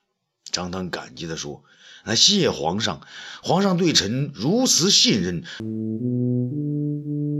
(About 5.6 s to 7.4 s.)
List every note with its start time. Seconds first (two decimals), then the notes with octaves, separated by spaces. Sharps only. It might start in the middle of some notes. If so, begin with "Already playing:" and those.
Already playing: A2
6.00 B2
6.51 D3
7.04 D3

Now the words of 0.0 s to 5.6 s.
张汤感激地说：“那谢皇上，皇上对臣如此信任，